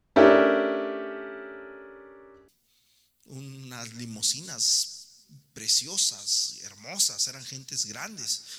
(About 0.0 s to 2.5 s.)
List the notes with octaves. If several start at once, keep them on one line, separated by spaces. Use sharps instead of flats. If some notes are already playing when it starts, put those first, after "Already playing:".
A3 C#4 D4 E4 G4 A#4